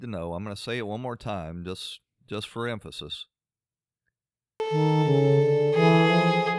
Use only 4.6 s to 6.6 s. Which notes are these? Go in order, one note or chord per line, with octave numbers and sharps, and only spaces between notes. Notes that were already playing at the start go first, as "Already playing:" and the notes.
Already playing: A4
D#3
C#3
D3
E3 G#4
F3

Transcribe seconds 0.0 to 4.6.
to know, I'm going to say it one more time just, just for emphasis,